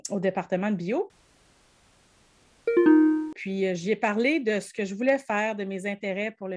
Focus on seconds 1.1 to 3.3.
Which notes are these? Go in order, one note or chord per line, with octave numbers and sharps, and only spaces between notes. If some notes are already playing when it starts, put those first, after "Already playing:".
A#4
F4
D#4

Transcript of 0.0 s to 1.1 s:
au département de bio.